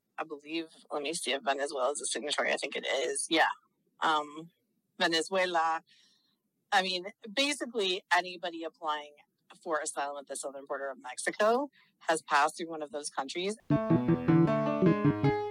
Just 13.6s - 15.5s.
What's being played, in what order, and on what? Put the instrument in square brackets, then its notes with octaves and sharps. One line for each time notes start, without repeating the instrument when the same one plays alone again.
[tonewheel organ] D3 [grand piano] A3
[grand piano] B2 [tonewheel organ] E3
[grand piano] E2 [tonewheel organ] E3
[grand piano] D3 [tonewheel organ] E3
[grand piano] A3
D4
[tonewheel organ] F#3
[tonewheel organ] E3 [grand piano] G#3
[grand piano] G#2 [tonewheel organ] D3
[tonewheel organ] C#3 [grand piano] G#4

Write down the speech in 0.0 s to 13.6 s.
I believe, let me see if Venezuela is a signatory. I think it is. Yeah. Um, Venezuela. I mean, basically anybody applying for asylum at the southern border of Mexico has passed through one of those countries.